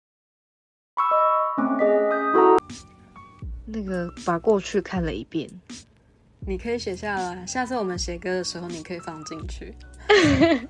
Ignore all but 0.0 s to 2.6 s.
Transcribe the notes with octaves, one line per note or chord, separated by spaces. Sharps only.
B5 C#6 E6
D#5
A3 C4 C#4 D6
G#4 D#5 B6
D#6 G6
E4 F#4 A4 F#5 A#5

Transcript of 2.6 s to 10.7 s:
那个把过去看了一遍，你可以写下来，下次我们写歌的时候你可以放进去。